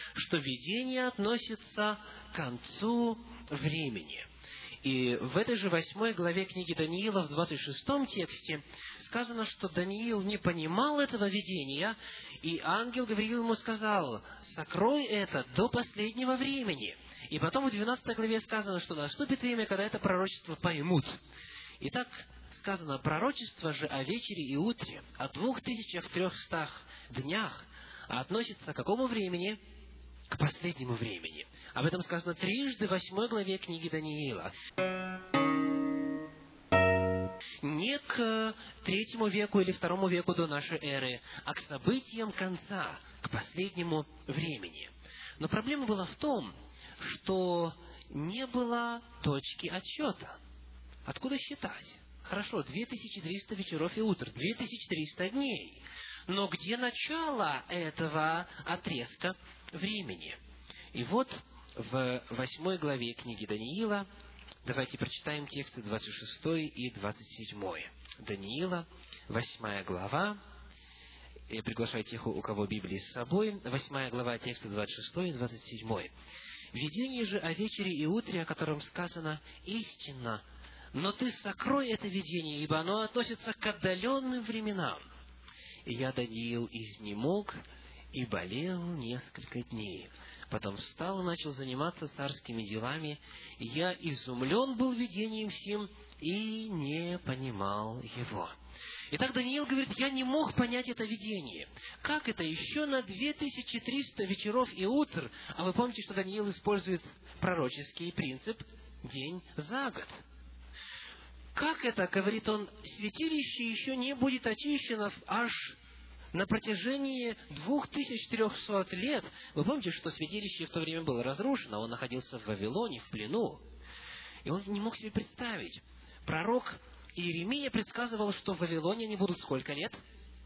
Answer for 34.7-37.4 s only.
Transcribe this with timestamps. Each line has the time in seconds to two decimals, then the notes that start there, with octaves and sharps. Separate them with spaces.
34.78 F#3
35.34 D#3 C#4
36.72 F#2 A#4 E5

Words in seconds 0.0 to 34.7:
что видение относится к концу времени». И в этой же восьмой главе книги Даниила, в двадцать шестом тексте, сказано, что Даниил не понимал этого видения, и ангел Гавриил ему сказал, «Сокрой это до последнего времени». И потом в двенадцатой главе сказано, что наступит время, когда это пророчество поймут. Итак, сказано, пророчество же о вечере и утре, о двух тысячах трехстах днях, относится к какому времени? К последнему времени. Об этом сказано трижды в восьмой главе книги Даниила.